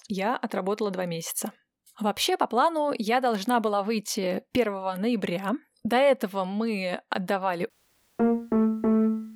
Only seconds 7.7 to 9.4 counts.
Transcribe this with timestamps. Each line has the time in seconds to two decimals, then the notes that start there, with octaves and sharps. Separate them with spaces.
8.19 A#3
8.52 A3
8.84 A3